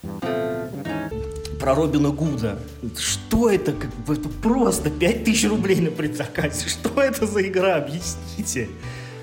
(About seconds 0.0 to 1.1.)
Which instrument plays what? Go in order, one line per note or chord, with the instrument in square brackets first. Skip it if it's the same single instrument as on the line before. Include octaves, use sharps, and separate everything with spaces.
[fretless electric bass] E2 G2
[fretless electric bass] D1 B2 C4 [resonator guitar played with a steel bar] F3 A3
[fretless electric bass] G2 C#3 G3
[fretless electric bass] D#2 G#2 E3 [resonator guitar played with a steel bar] C#4 D#4